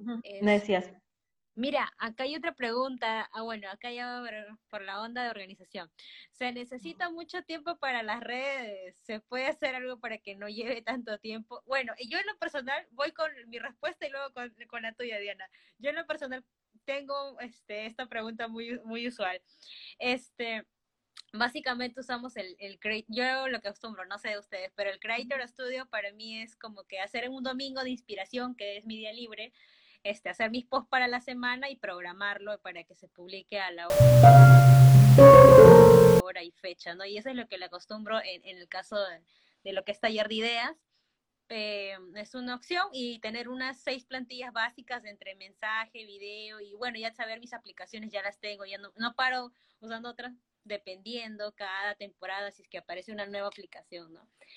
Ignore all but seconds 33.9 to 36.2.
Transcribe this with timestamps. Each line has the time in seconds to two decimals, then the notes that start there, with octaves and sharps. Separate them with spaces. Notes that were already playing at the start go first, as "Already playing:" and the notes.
Already playing: D5
34.00 B2
34.23 C3 F5
34.47 C3
34.71 C3
34.95 G#3
35.18 C#4 C#5
35.34 C5
35.42 C#4
35.49 C5
35.58 A4
35.64 F3 A#4
35.88 F3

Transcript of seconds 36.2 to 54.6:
hora y fecha, ¿no? Y eso es lo que le acostumbro en, el caso de, lo que es taller de ideas. Eh, es una opción y tener unas seis plantillas básicas entre mensaje, video y bueno, ya saber mis aplicaciones ya las tengo, ya no, no paro usando otras dependiendo cada temporada si es que aparece una nueva aplicación, ¿no?